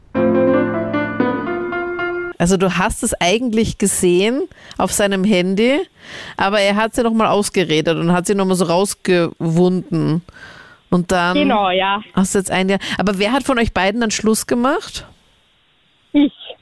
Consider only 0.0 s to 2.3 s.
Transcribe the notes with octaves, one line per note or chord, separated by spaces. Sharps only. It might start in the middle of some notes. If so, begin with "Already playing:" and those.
A2 F3 C4
C4
C4
D4
E4
D4
B3
F4
F4
F4